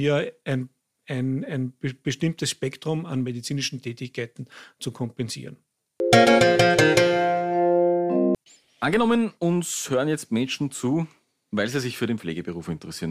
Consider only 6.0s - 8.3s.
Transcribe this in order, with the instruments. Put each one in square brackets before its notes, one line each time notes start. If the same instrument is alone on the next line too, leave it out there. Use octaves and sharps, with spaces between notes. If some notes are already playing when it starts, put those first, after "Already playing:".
Already playing: [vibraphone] F4 G#4 C5
[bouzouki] A#3 C#4
A#3 C#4
[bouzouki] F3 [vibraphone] F4 G#4 C5
[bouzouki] F3
D#3
[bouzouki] F3 [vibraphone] F4 C5 F5
[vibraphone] F4 C5 F5
G3 C4 F4 A#4 D#5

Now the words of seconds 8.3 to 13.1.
Angenommen, uns hören jetzt Menschen zu, weil sie sich für den Pflegeberuf interessieren,